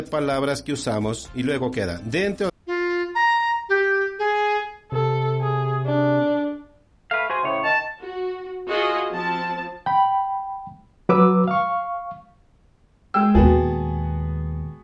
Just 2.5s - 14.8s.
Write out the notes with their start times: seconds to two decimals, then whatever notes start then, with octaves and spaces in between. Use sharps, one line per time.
2.67 F4
3.15 A#5
3.69 G4
4.19 G#4
4.92 C3 A4
5.41 G#4
5.86 D4
7.11 A3 B4 F5
7.30 F#4 G#4 C5 G#5
7.43 A2 C#3 C#5
7.64 D#3 A5
8.02 F#4
8.68 F4 F#4 G#4 D#5
9.11 F3 C4 A5
9.86 G5 B5
11.09 F#3 B4 D6 E6
11.48 F5 C#6
13.14 G#3 G#4 G5 E6
13.35 D#2 A#2 B3 F#4 G#4 A5